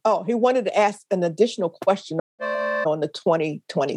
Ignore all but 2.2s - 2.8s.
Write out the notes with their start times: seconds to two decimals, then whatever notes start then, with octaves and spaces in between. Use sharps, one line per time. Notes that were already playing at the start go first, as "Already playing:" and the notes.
2.40 A3 C5 D5
2.58 A3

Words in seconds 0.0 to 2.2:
oh, he wanted to ask an additional question